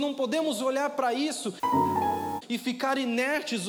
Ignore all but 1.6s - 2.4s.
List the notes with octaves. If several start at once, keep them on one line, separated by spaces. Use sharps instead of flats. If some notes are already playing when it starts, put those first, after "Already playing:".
B5
F#2 D3 F#3 A3 A#5
A5
G#5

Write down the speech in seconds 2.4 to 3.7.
e ficar inertes